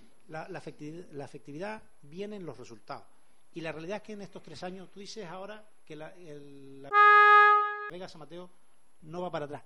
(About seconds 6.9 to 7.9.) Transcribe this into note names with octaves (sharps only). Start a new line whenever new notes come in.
G#4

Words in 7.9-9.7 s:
Vega San Mateo no va para atrás.